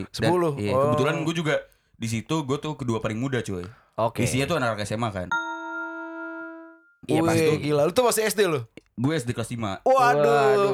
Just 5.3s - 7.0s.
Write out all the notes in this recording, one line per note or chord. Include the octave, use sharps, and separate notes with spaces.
E4 A#5 F6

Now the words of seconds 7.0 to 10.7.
Iya pas Wih, itu gila. Lu tuh masih SD lu? gue SD kelas 5 Waduh, Waduh.